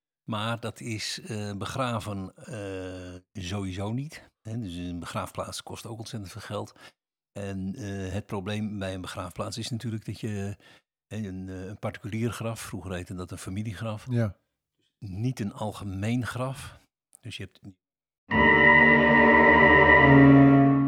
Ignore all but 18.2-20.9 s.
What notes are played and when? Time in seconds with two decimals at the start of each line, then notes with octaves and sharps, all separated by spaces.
18.31 D#2 D3 A#5 B5
19.99 C#3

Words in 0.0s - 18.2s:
maar dat is eh, begraven eh, sowieso niet. Hè, dus een begraafplaats kost ook ontzettend veel geld. En eh, het probleem bij een begraafplaats is natuurlijk dat je een, een particulier graf, vroeger heette dat een familiegraf, Ja. niet een algemeen graf. Dus je hebt,